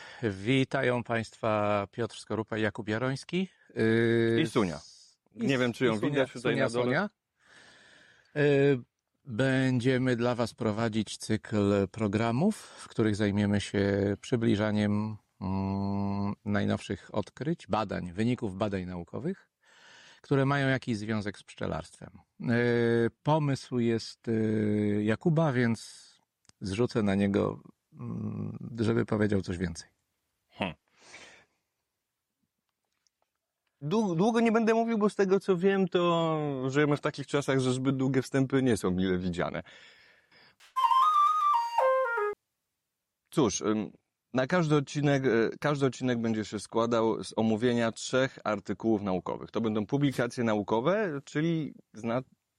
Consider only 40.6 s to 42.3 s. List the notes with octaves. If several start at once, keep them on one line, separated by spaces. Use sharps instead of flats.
C6
A#5
C6
D#6
D6
D#6
D6
A#5
C5
A#4
G#4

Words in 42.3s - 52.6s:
Cóż, na każdy odcinek, e, każdy odcinek będzie się składał z omówienia trzech artykułów naukowych. To będą publikacje naukowe, czyli zna,